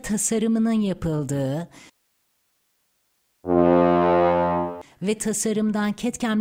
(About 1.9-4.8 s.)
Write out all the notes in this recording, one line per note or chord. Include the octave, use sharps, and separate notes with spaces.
F2